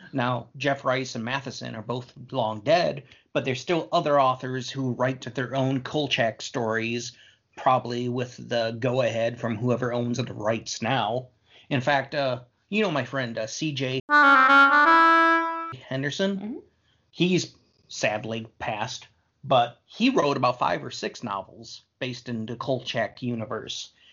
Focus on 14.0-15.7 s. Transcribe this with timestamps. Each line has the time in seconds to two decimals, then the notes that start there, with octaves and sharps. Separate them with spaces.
14.11 D4
14.23 C#4
14.35 C4
14.48 C#4
14.71 D4
14.86 E4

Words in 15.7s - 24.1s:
Henderson? Mhm. He's sadly passed, but he wrote about five or six novels based in the Kolchak universe,